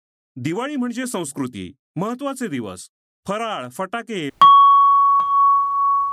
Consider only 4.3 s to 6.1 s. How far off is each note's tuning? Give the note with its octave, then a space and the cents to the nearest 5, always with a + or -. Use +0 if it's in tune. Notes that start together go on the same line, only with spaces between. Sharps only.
C#6 +15
C#6 +10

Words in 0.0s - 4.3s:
दिवाळी म्हणजे संस्कृती महत्त्वाचे दिवस. फराळ फटाके